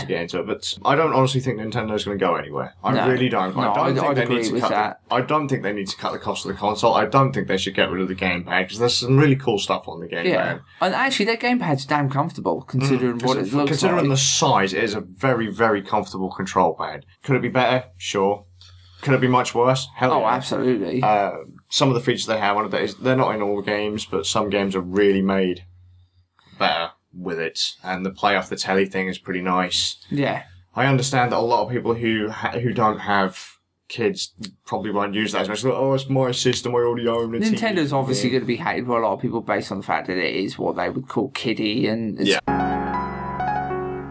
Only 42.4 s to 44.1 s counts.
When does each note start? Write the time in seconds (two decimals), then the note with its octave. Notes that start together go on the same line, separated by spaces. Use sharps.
42.47 C#2 C#3 F#3 G#5
42.60 F#5
42.72 G#5
42.87 G#5
42.94 B5
43.40 F#5
43.48 G#5
43.56 F#5
43.70 F#4